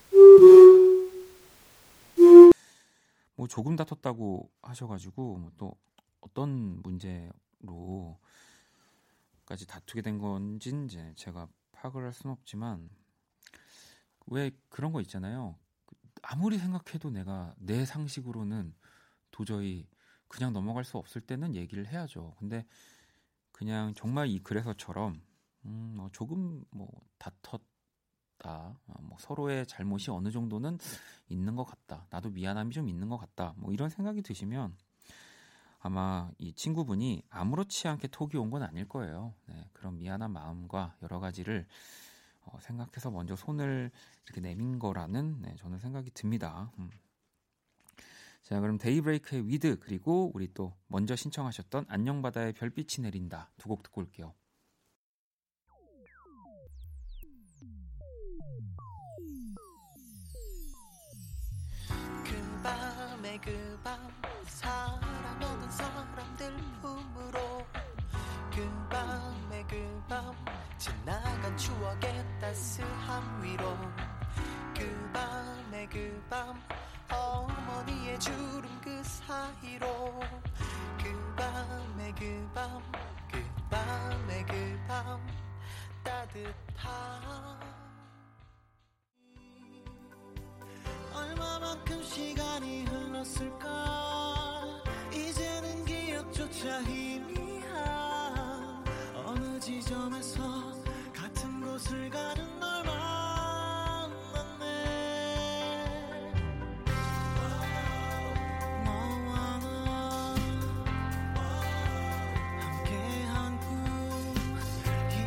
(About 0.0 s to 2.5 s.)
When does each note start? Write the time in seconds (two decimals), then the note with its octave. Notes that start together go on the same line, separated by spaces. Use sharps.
0.13 G4
0.39 F#4
2.19 F4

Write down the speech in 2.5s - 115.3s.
뭐 조금 다퉜다고 하셔가지고 뭐또 어떤 문제로까지 다투게 된 건지 이제 제가 파악을 할 수는 없지만 왜 그런 거 있잖아요. 아무리 생각해도 내가 내 상식으로는 도저히 그냥 넘어갈 수 없을 때는 얘기를 해야죠. 근데 그냥 정말 이 글에서처럼 음, 뭐 조금 뭐 다퉜 같다. 어, 뭐 서로의 잘못이 어느 정도는 있는 것 같다. 나도 미안함이 좀 있는 것 같다. 뭐 이런 생각이 드시면 아마 이 친구분이 아무렇지 않게 톡이 온건 아닐 거예요. 네, 그런 미안한 마음과 여러 가지를 어, 생각해서 먼저 손을 이렇게 내민 거라는 네, 저는 생각이 듭니다. 음. 자, 그럼 Daybreak의 With 그리고 우리 또 먼저 신청하셨던 안녕바다의 별빛이 내린다 두곡 듣고 올게요. 그밤 사랑하던 사람들 품으로. 그 밤에 그밤 지나간 추억의 따스함 위로. 그 밤에 그밤 어머니의 주름 그 사이로. 그 밤에 그밤그 밤에 그밤 따뜻한 얼마만큼 시간이 흘렀을까?